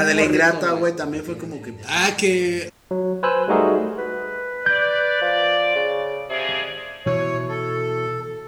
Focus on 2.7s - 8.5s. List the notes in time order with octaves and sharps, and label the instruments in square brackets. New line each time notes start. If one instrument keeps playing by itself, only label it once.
[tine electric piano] F#3
B4 C5 G#5 E6 F#6
G3 A3 D#4 F#4 G#4 A#4
[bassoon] B4
[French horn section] D5 [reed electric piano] G6
[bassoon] F3
C#3
[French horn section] F2 G#4 D5 [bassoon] C3
[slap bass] B2 E3 [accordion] C#5
[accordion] A4